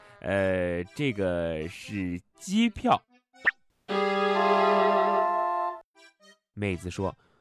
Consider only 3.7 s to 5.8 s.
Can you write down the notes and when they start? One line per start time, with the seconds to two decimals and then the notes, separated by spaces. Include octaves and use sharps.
3.90 G3 G#4
4.35 F4 E5 A5